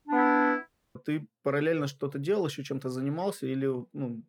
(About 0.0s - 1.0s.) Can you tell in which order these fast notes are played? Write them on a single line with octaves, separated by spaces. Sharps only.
D4 B3 E4